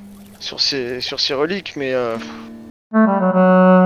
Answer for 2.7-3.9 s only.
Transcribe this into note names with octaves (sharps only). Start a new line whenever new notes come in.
A3
G3
F#3
F#3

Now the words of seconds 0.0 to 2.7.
sur ces, sur ces reliques, mais euh,